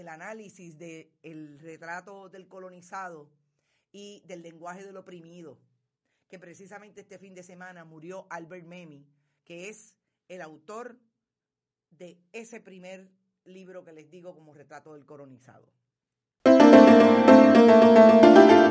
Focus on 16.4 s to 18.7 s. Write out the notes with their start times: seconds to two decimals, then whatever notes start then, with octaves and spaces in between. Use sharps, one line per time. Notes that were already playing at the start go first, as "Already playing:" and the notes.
16.46 C4 E4
16.60 A#3 D4
16.73 A3 C4
16.87 A#3
17.00 A#3
17.28 A3 C4
17.55 A#3
17.68 A3
17.82 A#3
17.96 A3
18.09 A#3
18.23 D4 F4
18.36 E4 G4
18.49 F4 A4